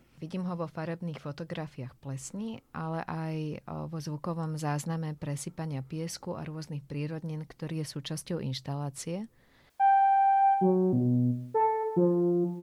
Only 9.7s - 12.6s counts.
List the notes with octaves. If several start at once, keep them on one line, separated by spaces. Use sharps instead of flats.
G5
F#3
B2
A4
F3